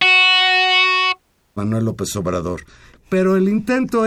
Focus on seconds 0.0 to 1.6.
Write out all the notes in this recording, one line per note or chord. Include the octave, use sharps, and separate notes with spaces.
F#4